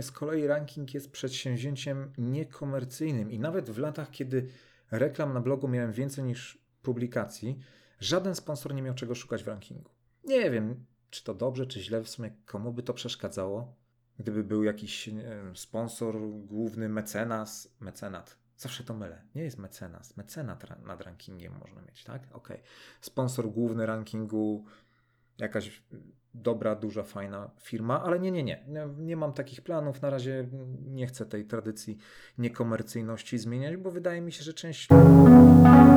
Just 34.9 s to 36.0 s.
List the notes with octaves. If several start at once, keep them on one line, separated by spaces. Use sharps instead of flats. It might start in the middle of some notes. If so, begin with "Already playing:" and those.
Already playing: F#2 C#3 E3 C#4
B3
B3
C#4